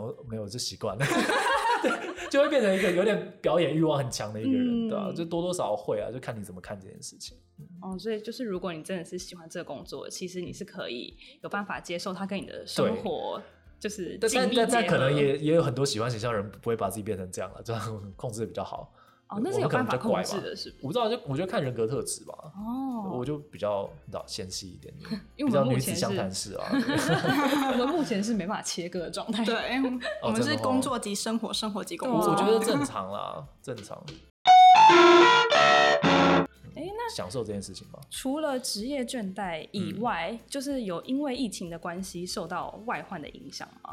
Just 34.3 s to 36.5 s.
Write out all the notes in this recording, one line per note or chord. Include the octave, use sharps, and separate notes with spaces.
F#5
G#5 A5
E4 F4
A#4 B5
D5 E5
F2 C#4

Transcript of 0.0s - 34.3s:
我没有，就习惯了，对，就会变成一个有点表演欲望很强的一个人，嗯、对吧、啊？就多多少少会啊，就看你怎么看这件事情。哦，所以就是如果你真的是喜欢这个工作，其实你是可以有办法接受它跟你的生活。就是，但但但可能也也有很多喜欢形象的人不会把自己变成这样了，这样控制的比较好。哦，那是有办法控制的，是不是？我不知道，就我觉得看人格特质吧。哦，我就比较你知道纤细一点 点，因为我们目前是相谈式啊。我们目前是没办法切割的状态。对，我们是工作及生活，生活及工作。我觉得正常啦，正常。